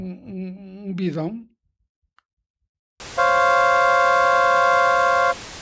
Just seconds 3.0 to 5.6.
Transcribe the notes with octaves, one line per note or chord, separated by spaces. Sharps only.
C5 C#5 F5